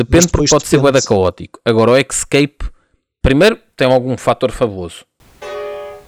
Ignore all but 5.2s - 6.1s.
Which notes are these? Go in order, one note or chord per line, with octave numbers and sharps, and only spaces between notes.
B3 F#4 G#4 D5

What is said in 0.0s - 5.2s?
Depende porque pode ser bué depende. caótico. Agora o Escape, primeiro tem algum fator fabuloso.